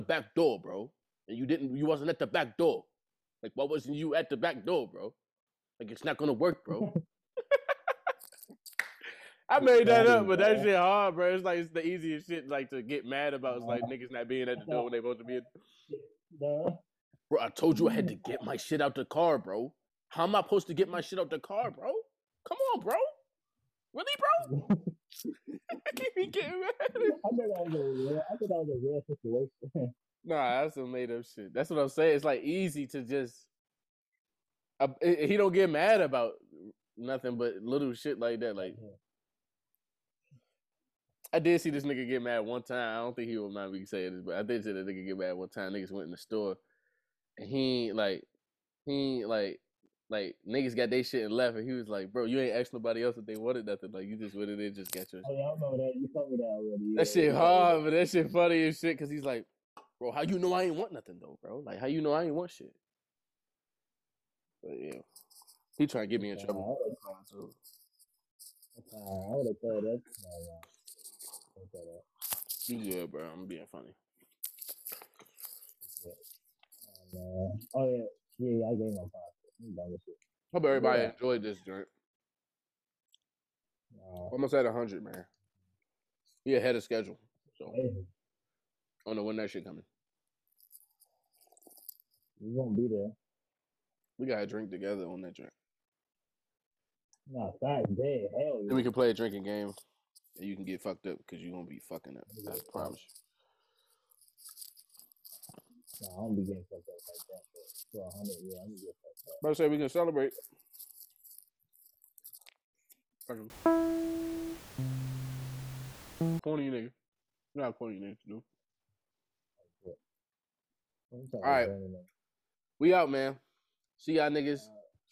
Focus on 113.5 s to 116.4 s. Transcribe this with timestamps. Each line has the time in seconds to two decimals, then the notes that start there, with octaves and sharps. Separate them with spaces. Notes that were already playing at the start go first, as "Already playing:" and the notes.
113.66 E4
114.78 C3
116.21 E3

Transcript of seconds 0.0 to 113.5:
back door, bro, and you didn't. You wasn't at the back door. Like, why wasn't you at the back door, bro? Like, it's not gonna work, bro. I made that up, but that shit hard, bro. It's like it's the easiest shit like to get mad about. It's like niggas not being at the door when they supposed to be. In. Duh. Bro, I told you I had to get my shit out the car, bro. How am I supposed to get my shit out the car, bro? Come on, bro. Really, bro? you getting mad? I thought that was a real. I thought that was a real situation. Nah, that's some made up shit. That's what I'm saying. It's like easy to just. Uh, he don't get mad about nothing but little shit like that. Like I did see this nigga get mad one time. I don't think he would mind me saying this, but I did see that nigga get mad one time. Niggas went in the store, and he like he like like niggas got their shit and left, and he was like, "Bro, you ain't asked nobody else if they wanted nothing. Like you just went in there, and just got your." Oh yeah, I know that. You told me that already. Yeah. That shit hard, but that shit funny as shit because he's like, "Bro, how you know I ain't want nothing though, bro? Like how you know I ain't want shit?" But yeah, he trying to get me in trouble. too. I would have told that. No, no. I would've told that. You good, bro? I'm being funny. Uh, oh yeah, yeah, yeah, I gave my five. I'm done with it. Hope everybody Yeah. enjoyed this joint. Uh, Almost at hundred, man. We ahead of schedule. So I don't know when that shit coming. We won't be there. We gotta drink together on that drink. Nah, facts, dead. Hell Then yeah. we can play a drinking game, and you can get fucked up because you won't be fucking up. I promise you. Nah, I don't be getting fucked up like that. But for hundred, yeah, I'm gonna get fucked up. But I say we can celebrate. Fucking